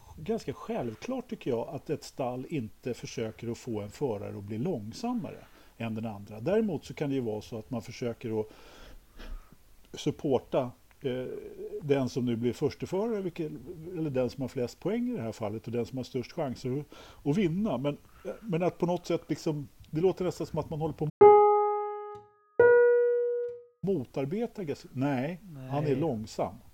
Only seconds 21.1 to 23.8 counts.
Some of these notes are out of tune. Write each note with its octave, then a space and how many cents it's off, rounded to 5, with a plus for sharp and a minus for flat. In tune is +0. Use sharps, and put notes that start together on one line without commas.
G#4 +0
B4 -45